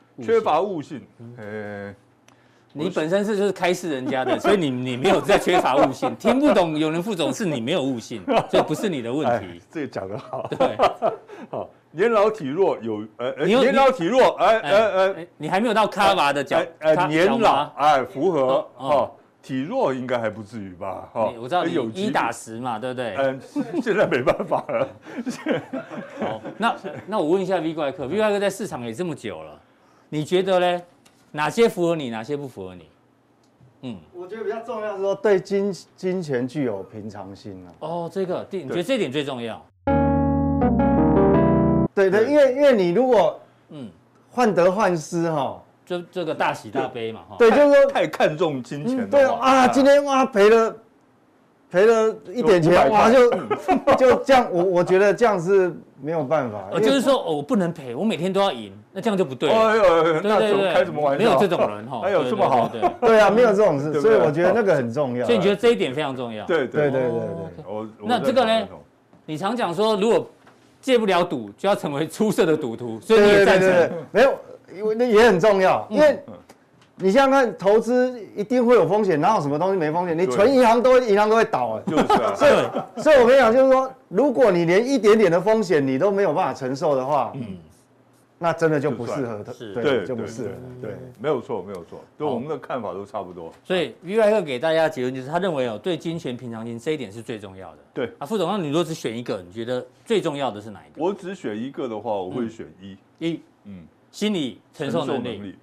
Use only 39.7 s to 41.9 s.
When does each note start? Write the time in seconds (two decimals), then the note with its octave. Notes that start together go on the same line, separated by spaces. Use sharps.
39.87 E2 D#3 A#3 C#4
40.61 C#2 C#3 G3 A#3 B3
40.79 C#4
40.98 D#3 D#4
41.16 G3 G4
41.34 D#2 C#3 E3 G3 A#3 E4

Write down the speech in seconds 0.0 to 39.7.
缺乏悟性。哎，你本身是就是开示人家的，所以你你没有在缺乏悟性， 听不懂有人副总是你没有悟性，所以不是你的问哎题。，这个讲得好。对，好，年老体弱有呃呃，你有年老体弱，哎哎哎你还没有到卡瓦的脚哎，年老哎符合哦哦，体弱应该还不至于吧？哈你，我知道你有一打十嘛，对不对？嗯，现在没办法了。好， 那 那我问一下 V 怪客，V 怪客在市场也这么久了，你觉得呢？哪些符合你，哪些不符合你？嗯，我觉得比较重要是说对金金钱具有平常心啊。哦，这个，你觉得这点最重要？